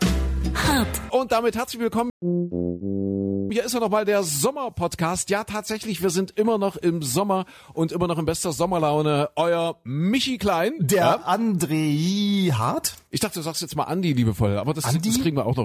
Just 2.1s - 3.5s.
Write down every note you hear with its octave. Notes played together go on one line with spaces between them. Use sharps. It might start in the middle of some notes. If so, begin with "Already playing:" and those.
F3
F2
G2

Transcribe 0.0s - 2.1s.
hart. Und damit herzlich willkommen.